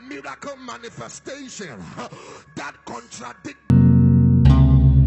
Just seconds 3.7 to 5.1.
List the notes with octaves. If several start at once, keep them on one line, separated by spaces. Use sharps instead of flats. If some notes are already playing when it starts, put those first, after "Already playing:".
Already playing: F2 C3 F#3 A#3
C#2 C3